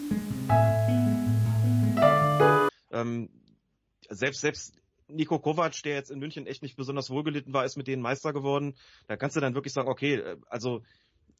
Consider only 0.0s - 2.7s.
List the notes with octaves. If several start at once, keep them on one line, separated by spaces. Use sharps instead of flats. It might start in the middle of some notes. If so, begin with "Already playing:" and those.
Already playing: D4
G#3
C3
A2 E5 G#5
A2
B3
G#3
A2
A2
B3
G#3
E5
D3 D5 F5
D3
D4 G#4 B4